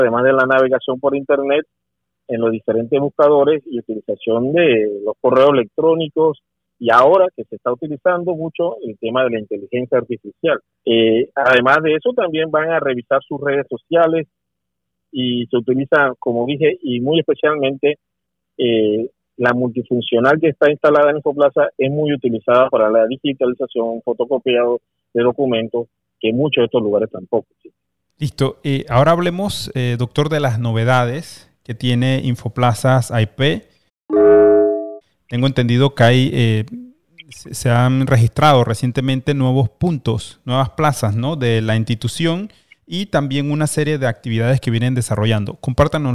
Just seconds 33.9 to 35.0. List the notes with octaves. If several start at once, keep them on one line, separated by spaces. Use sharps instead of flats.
D#4 G#4 E5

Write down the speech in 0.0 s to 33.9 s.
además de la navegación por internet en los diferentes buscadores y utilización de los correos electrónicos y ahora que se está utilizando mucho el tema de la inteligencia artificial. Eh, además de eso también van a revisar sus redes sociales y se utiliza, como dije, y muy especialmente eh, la multifuncional que está instalada en Infoplaza es muy utilizada para la digitalización, fotocopiado de documentos, que muchos de estos lugares tampoco. Listo. Eh, ahora hablemos, doctor, de las novedades que tiene Infoplazas IP.